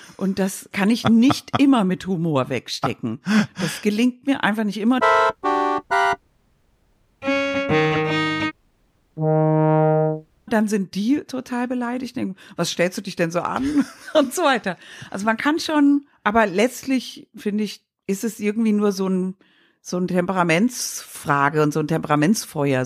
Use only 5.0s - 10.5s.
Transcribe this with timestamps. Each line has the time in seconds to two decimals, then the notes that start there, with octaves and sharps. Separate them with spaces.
5.02 A4 A#4 C5 E5 B5
5.44 D4 F#4 G4
5.91 G4 F5 A#5 B5 F#6
7.24 C#4
7.70 D#3
8.07 D#4
9.19 D#3